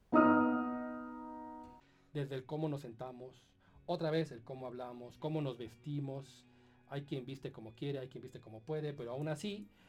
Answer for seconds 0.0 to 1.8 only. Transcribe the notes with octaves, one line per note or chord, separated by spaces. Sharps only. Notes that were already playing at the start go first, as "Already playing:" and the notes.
B3 D#4 D#5 D#6 F6